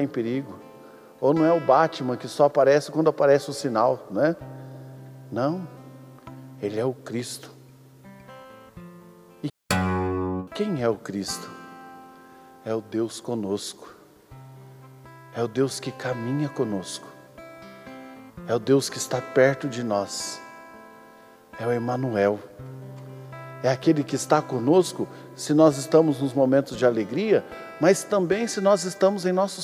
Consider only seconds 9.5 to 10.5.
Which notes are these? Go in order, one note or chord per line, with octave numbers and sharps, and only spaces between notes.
F#2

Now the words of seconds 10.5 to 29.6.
quem é o Cristo? É o Deus conosco. É o Deus que caminha conosco. É o Deus que está perto de nós. É o Emanuel. É aquele que está conosco se nós estamos nos momentos de alegria, mas também se nós estamos em nossos